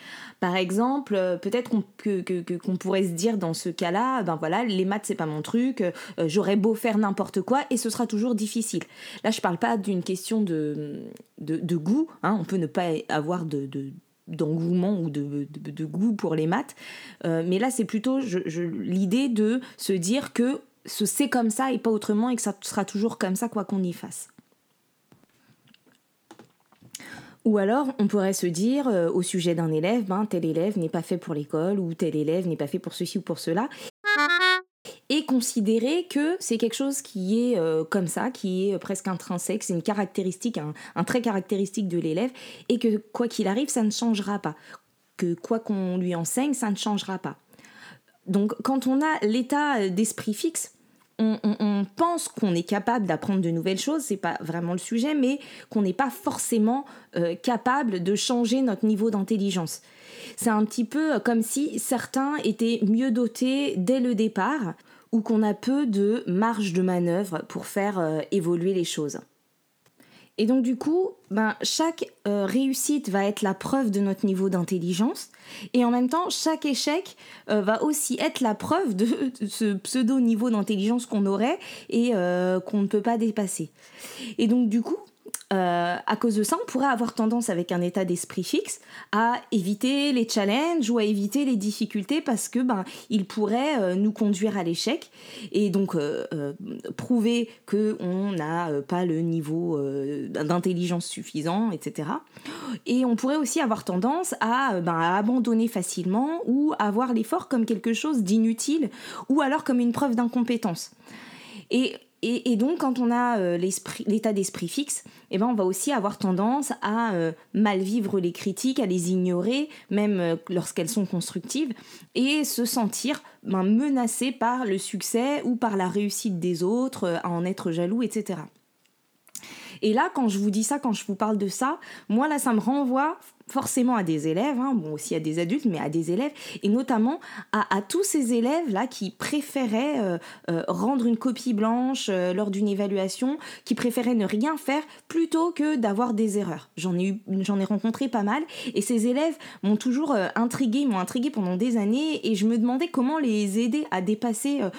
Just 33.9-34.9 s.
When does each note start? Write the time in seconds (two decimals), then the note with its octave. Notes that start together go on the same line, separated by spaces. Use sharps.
34.05 G#4
34.17 D4
34.28 F4
34.39 F#4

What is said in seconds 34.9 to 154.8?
et considérer que c'est quelque chose qui est euh, comme ça, qui est presque intrinsèque, c'est une caractéristique, un, un trait caractéristique de l'élève, et que quoi qu'il arrive, ça ne changera pas que quoi qu'on lui enseigne, ça ne changera pas. Donc quand on a l'état d'esprit fixe, on, pense qu'on est capable d'apprendre de nouvelles choses, c'est pas vraiment le sujet, mais qu'on n'est pas forcément euh, capable de changer notre niveau d'intelligence. C'est un petit peu comme si certains étaient mieux dotés dès le départ ou qu'on a peu de marge de manœuvre pour faire euh, évoluer les choses. Et donc du coup, ben, chaque euh, réussite va être la preuve de notre niveau d'intelligence, et en même temps, chaque échec euh, va aussi être la preuve de, ce pseudo niveau d'intelligence qu'on aurait et euh, qu'on ne peut pas dépasser. Et donc du coup, euh, à cause de ça, on pourrait avoir tendance avec un état d'esprit fixe à éviter les challenges ou à éviter les difficultés parce que ben il pourrait euh, nous conduire à l'échec et donc euh, prouver que on n'a pas le niveau d'intelligence suffisant, etc. Et on pourrait aussi avoir tendance à, ben, à abandonner facilement ou à voir l'effort comme quelque chose d'inutile ou alors comme une preuve d'incompétence. Et et, donc, quand on a euh, l'état d'esprit fixe, eh ben, on va aussi avoir tendance à euh, mal vivre les critiques, à les ignorer, même euh, lorsqu'elles sont constructives, et se sentir ben, menacé par le succès ou par la réussite des autres, à en être jaloux, etc. Et là, quand je vous dis ça, quand je vous parle de ça, moi là, ça me renvoie forcément à des élèves, hein, bon aussi à des adultes, mais à des élèves, et notamment à, tous ces élèves-là qui préféraient euh, euh, rendre une copie blanche euh, lors d'une évaluation, qui préféraient ne rien faire plutôt que d'avoir des erreurs. J'en ai j'en ai rencontré pas mal, et ces élèves m'ont toujours intrigué, m'ont intrigué pendant des années, et je me demandais comment les aider à dépasser